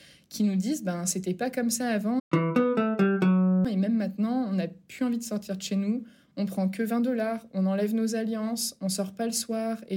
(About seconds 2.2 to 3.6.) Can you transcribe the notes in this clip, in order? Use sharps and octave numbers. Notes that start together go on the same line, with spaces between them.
E3
B3
A3
G3
F#3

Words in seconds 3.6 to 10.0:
Et même maintenant on n'a plus envie de sortir de chez nous on prend que 20 dollars, on enlève nos alliances, on sort pas le soir, et